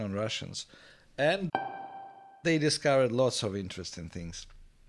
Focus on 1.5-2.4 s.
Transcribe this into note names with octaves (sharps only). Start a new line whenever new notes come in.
G5